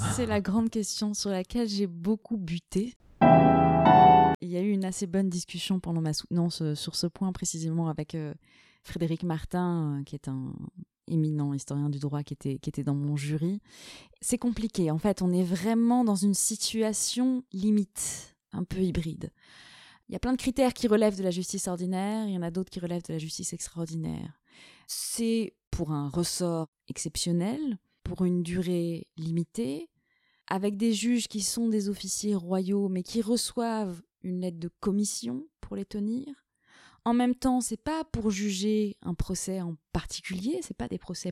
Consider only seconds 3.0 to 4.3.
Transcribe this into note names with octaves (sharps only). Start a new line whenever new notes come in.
E2 C#3 E3 G3 C#4 E5 G5
E2 C#3 E3 G3 C#4 F#5 A5